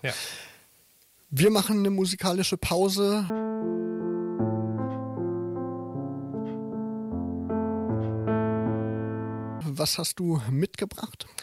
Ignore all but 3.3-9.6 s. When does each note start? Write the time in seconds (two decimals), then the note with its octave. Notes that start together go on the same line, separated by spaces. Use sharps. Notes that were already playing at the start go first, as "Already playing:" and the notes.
Already playing: A3
3.62 F3
4.00 F3
4.39 A2
4.78 C4
5.17 F3
5.56 C4
5.94 C#3
6.34 A3
6.72 A3
7.11 F2
7.49 A3
7.89 A2
8.27 A3
8.66 A2